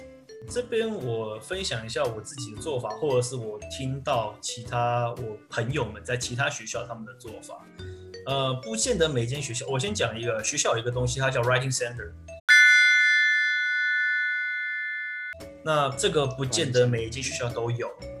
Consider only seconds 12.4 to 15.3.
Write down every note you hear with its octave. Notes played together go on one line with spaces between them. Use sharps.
F#6 A6 C7